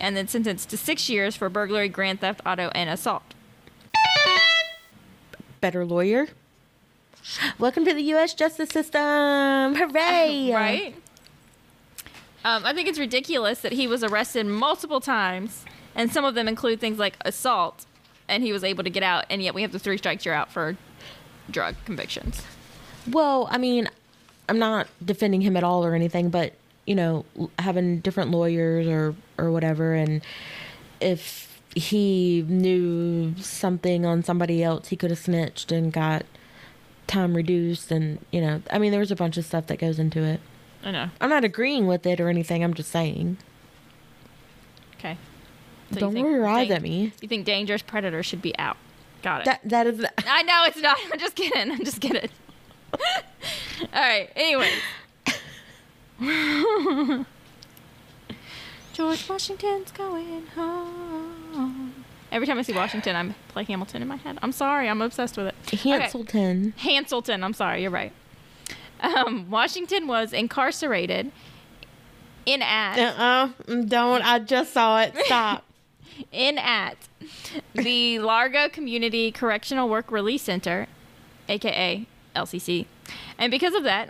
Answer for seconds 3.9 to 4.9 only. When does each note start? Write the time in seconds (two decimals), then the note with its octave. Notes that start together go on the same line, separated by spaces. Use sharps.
3.95 A5
4.06 F#5
4.16 D5
4.26 F#4
4.36 E5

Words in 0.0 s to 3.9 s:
and then sentenced to six years for burglary, grand theft auto, and assault?